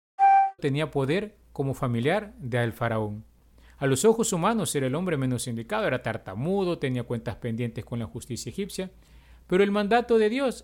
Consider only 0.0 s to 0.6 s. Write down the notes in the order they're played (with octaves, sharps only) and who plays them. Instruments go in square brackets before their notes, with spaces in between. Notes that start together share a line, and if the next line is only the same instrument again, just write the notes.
[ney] G5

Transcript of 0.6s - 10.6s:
tenía poder como familiar de al faraón. A los ojos humanos era el hombre menos indicado, era tartamudo, tenía cuentas pendientes con la justicia egipcia, pero el mandato de Dios